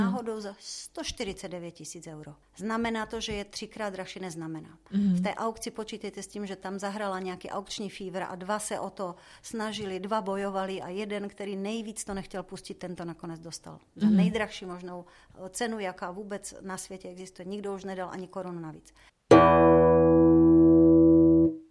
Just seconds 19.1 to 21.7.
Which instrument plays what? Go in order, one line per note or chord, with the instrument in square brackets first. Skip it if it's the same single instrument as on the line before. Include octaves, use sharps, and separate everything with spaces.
[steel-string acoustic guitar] E2 E3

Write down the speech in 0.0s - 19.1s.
náhodou za 149 tisíc euro. Znamená to, že je třikrát dražší, neznamená. Mm. V té aukci počítejte s tím, že tam zahrala nějaký aukční fever a dva se o to snažili, dva bojovali a jeden, který nejvíc to nechtěl pustit, ten to nakonec dostal. Mm. Za mhm. nejdražší možnou cenu, jaká vůbec na světě existuje. Nikdo už nedal ani korunu navíc.